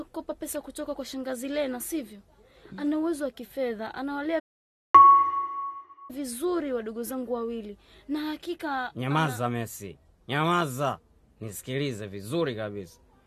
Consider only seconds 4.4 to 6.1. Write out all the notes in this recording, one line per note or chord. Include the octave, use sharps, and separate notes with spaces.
C#6